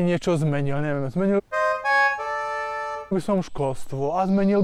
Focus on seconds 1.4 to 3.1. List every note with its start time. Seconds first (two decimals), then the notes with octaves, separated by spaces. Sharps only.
1.52 C5 D#5
1.84 C#5 G#5
2.19 A4 D5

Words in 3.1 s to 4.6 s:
by som školstvo a zmenil